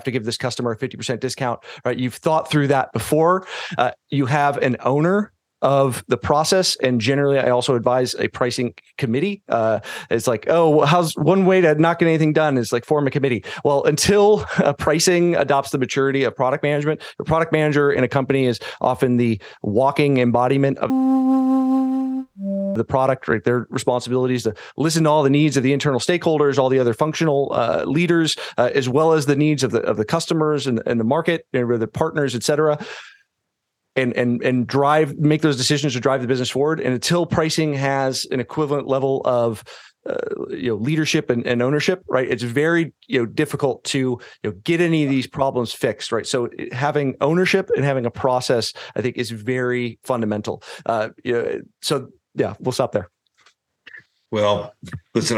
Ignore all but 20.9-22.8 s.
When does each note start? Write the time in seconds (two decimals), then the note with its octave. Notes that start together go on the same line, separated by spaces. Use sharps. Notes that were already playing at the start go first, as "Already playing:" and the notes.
Already playing: C4
22.36 G3